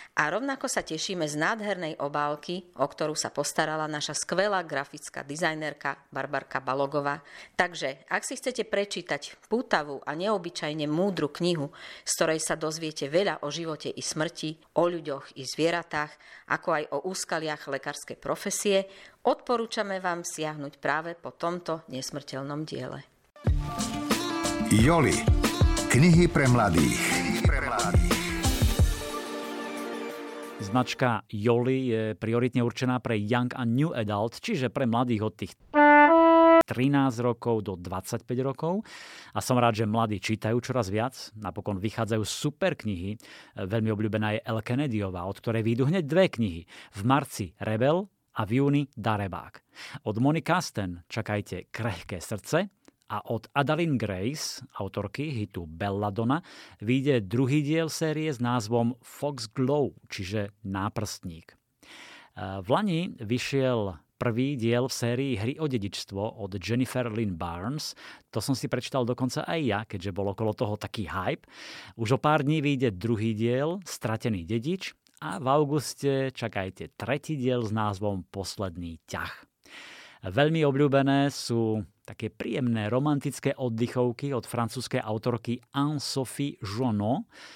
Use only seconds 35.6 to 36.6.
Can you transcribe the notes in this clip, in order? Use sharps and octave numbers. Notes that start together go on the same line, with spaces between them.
D4
E4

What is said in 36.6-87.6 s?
13 rokov do 25 rokov. A som rád, že mladí čítajú čoraz viac. Napokon vychádzajú super knihy. Veľmi obľúbená je El Kennedyová, od ktorej výjdu hneď dve knihy. V marci Rebel a v júni Darebák. Od Moni Kasten čakajte Krehké srdce a od Adalyn Grace, autorky hitu Belladonna, vyjde druhý diel série s názvom Fox Glow, čiže Náprstník. E, v Lani vyšiel prvý diel v sérii Hry o dedičstvo od Jennifer Lynn Barnes. To som si prečítal dokonca aj ja, keďže bol okolo toho taký hype. Už o pár dní vyjde druhý diel Stratený dedič a v auguste čakajte tretí diel s názvom Posledný ťah. Veľmi obľúbené sú také príjemné romantické oddychovky od francúzskej autorky Anne-Sophie Jonot.